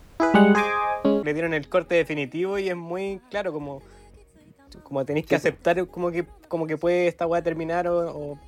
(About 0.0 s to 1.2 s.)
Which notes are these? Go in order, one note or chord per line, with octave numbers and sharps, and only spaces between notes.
E4 G#4 B4
G3 G#3 F#5
G#4 C5 D#5 G#5 D6
G#3 C#4